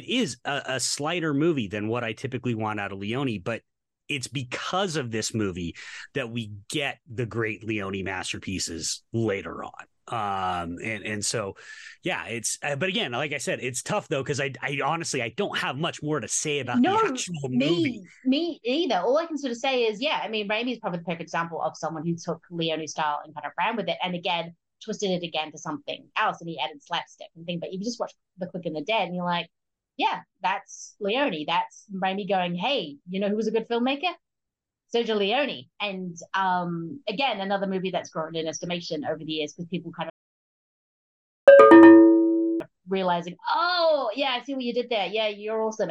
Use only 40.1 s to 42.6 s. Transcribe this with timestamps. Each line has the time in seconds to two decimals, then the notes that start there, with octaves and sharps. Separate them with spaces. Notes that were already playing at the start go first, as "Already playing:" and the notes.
41.48 C#5
41.59 A4
41.71 E4
41.83 E4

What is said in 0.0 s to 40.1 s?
is a, a slighter movie than what I typically want out of Leone, but it's because of this movie that we get the great Leone masterpieces later on. Um, and and so, yeah, it's. Uh, but again, like I said, it's tough though because I I honestly I don't have much more to say about no, the actual me, movie. Me either. All I can sort of say is, yeah, I mean, Raimi is probably the perfect example of someone who took Leone style and kind of ran with it, and again twisted it again to something else, and he added slapstick and thing. But you just watch The Quick and the Dead, and you're like, yeah, that's Leone. That's Raimi going, hey, you know who was a good filmmaker? Sergio Leone. And um, again, another movie that's grown in estimation over the years because people kind